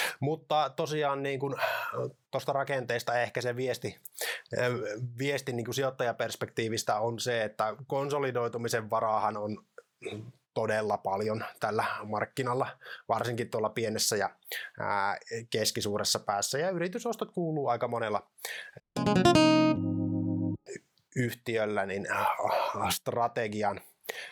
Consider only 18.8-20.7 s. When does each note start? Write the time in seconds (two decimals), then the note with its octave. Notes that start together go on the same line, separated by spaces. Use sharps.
18.96 C3 F3 G#3 A#3 C#4
19.06 G#3
19.16 F#3
19.25 F4
19.35 D#4
19.75 G#2 F3 C4 D#4